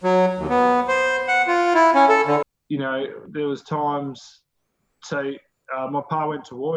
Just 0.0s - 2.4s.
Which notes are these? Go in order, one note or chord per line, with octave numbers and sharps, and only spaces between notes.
F#3
D#2
B3
C5
F#5
F4
E4
C#4
A4
D3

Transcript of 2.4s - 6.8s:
you know there was times so uh, my pa went to war.